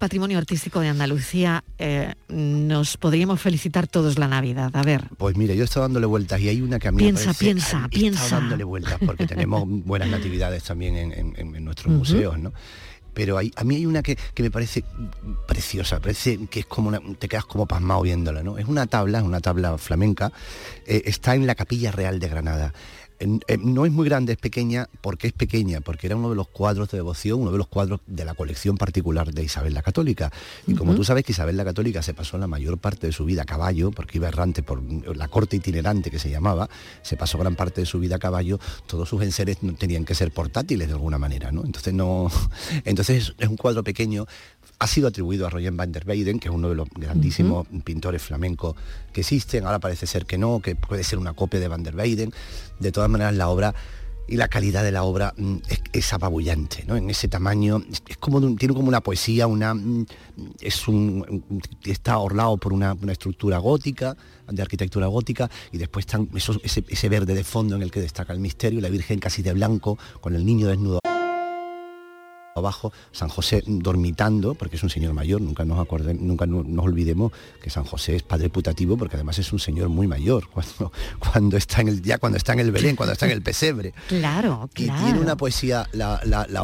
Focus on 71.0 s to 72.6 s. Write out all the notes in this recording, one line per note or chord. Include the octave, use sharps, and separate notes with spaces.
F4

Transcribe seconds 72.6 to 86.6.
abajo, San José dormitando, porque es un señor mayor, nunca nos acordemos, nunca nos olvidemos que San José es padre putativo, porque además es un señor muy mayor, cuando, cuando está en el, ya cuando está en el Belén, cuando está en el pesebre. Claro, que tiene una poesía la,